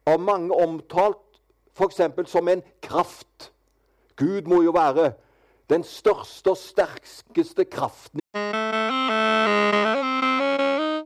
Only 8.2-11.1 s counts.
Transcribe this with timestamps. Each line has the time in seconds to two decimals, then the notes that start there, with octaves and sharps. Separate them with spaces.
8.35 G#3
8.53 A3
8.72 A3
8.90 C4
9.09 A3
9.46 G#3
9.72 G#3
9.84 A3
9.95 C#4
10.02 C4
10.22 C4
10.40 C#4
10.58 C#4
10.78 D#4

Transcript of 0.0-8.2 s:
av mange omtalt f.eks. som en kraft. Gud må jo være den største og sterkeste kraften